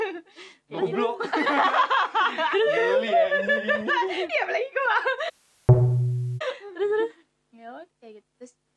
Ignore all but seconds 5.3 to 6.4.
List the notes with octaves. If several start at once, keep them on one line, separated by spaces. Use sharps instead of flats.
B2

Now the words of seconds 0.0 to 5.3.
goblok. Geli ya iya apalagi gue